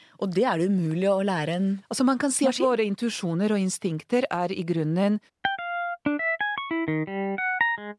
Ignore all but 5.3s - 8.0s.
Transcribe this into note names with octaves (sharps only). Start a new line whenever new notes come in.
G5
F5
D4
E5
G#5
C#6
E4
D#3
G3
F#5
A#5
G#3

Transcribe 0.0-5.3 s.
Og det er det umulig å lære en Altså Man kan si at våre intuisjoner og instinkter er i grunnen